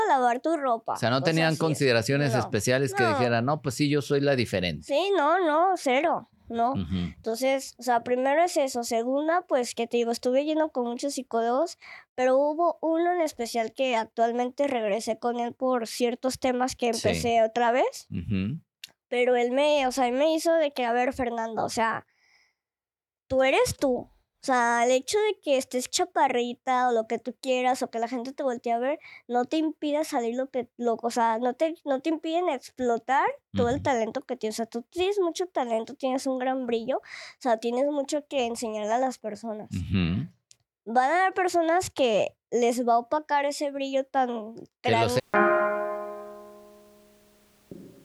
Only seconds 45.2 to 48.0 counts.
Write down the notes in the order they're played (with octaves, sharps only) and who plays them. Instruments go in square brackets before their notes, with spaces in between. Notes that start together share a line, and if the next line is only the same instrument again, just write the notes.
[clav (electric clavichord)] G#3 F4 G5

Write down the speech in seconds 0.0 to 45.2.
A lavar tu ropa. O sea, no Pues tenían es. consideraciones No. especiales que No. dijeran, no, pues sí, yo soy la diferente. Sí, no, no, cero, no. Entonces, o sea, primero es eso. Segunda, pues que te digo, estuve yendo con muchos psicólogos, pero hubo uno en especial que actualmente regresé con él por ciertos temas que Sí. empecé otra vez. Pero él me, o sea, él me hizo de que, a ver, Fernanda, o sea, tú eres tú. O sea, el hecho de que estés chaparrita o lo que tú quieras o que la gente te voltee a ver, no te impida salir lo que, lo, o sea, no te, no te impiden explotar todo el talento que tienes. O sea, tú tienes mucho talento, tienes un gran brillo, o sea, tienes mucho que enseñarle a las personas. Van a haber personas que les va a opacar ese brillo tan Que los tú-